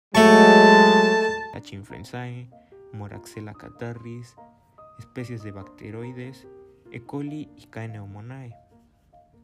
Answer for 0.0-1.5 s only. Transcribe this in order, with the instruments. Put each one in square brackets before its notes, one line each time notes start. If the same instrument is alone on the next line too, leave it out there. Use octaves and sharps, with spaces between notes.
[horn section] F#3 G#3 [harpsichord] A3 C#6 [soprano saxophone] A5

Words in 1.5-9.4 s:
H. influenzae, Moraxella catarrhis, especies de bacteroides, E. coli y K. pneumoniae.